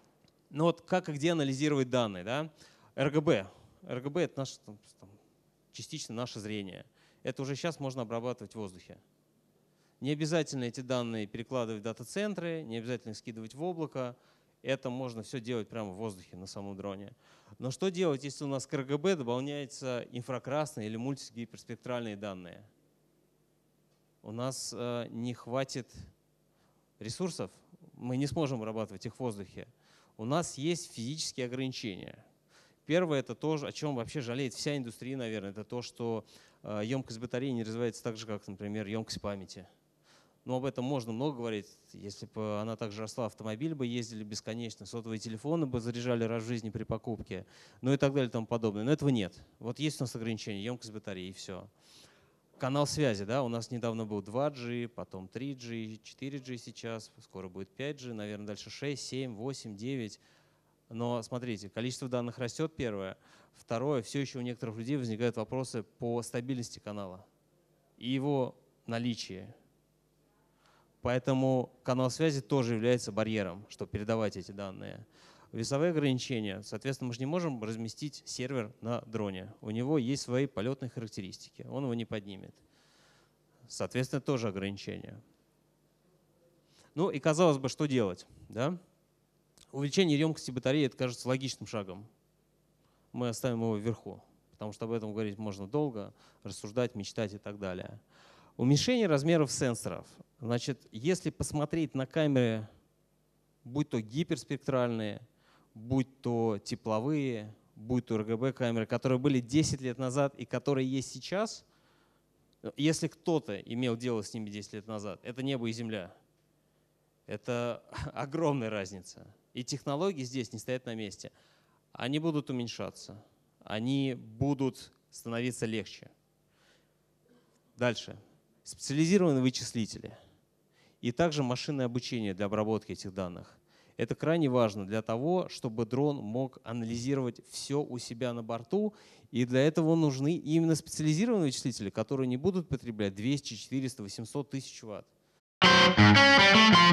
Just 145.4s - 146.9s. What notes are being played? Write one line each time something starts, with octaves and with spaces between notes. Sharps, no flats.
F#3 C5
G#2
C#4
G3
A3
F3 C6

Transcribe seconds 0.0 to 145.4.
Ну вот как и где анализировать данные? Да? РГБ. РГБ— это наше, там, частично наше зрение. Это уже сейчас можно обрабатывать в воздухе. Не обязательно эти данные перекладывать в дата-центры, не обязательно скидывать в облако. Это можно все делать прямо в воздухе на самом дроне. Но что делать, если у нас к РГБ добавляются инфракрасные или мультигиперспектральные данные? У нас э, не хватит ресурсов, мы не сможем вырабатывать их в воздухе. У нас есть физические ограничения. Первое– это то, о чем вообще жалеет вся индустрия, наверное, это то, что э, емкость батареи не развивается так же, как, например, емкость памяти. Но об этом можно много говорить. Если бы она также росла, автомобиль бы ездили бесконечно, сотовые телефоны бы заряжали раз в жизни при покупке, ну и так далее и тому подобное. Но этого нет. Вот есть у нас ограничение, емкость батареи и все. Канал связи, да, у нас недавно был 2G, потом 3G, 4G сейчас, скоро будет 5G, наверное, дальше 6, 7, 8, 9. Но смотрите, количество данных растет, первое. Второе, все еще у некоторых людей возникают вопросы по стабильности канала и его наличии. Поэтому канал связи тоже является барьером, чтобы передавать эти данные. Весовые ограничения. Соответственно, мы же не можем разместить сервер на дроне. У него есть свои полетные характеристики. Он его не поднимет. Соответственно, тоже ограничения. Ну и казалось бы, что делать? Да? Увеличение емкости батареи, это кажется логичным шагом. Мы оставим его вверху, потому что об этом говорить можно долго, рассуждать, мечтать и так далее. Уменьшение размеров сенсоров. Значит, если посмотреть на камеры, будь то гиперспектральные, будь то тепловые, будь то RGB камеры, которые были 10 лет назад и которые есть сейчас, если кто-то имел дело с ними 10 лет назад, это небо и земля. Это огромная разница. И технологии здесь не стоят на месте. Они будут уменьшаться, они будут становиться легче. Дальше специализированные вычислители и также машинное обучение для обработки этих данных. Это крайне важно для того, чтобы дрон мог анализировать все у себя на борту, и для этого нужны именно специализированные вычислители, которые не будут потреблять 200, 400, 800 тысяч ватт.